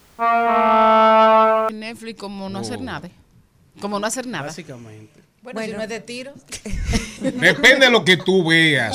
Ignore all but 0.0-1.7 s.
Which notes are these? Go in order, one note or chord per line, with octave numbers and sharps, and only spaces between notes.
A#3
A3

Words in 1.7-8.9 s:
en Netflix como no hacer nada? Como no hacer nada. Básicamente. Bueno, si no es de tiro. Depende de lo que tú veas.